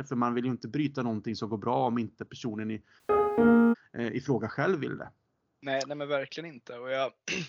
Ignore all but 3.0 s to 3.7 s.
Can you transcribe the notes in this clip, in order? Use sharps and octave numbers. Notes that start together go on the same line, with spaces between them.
G#4
A#3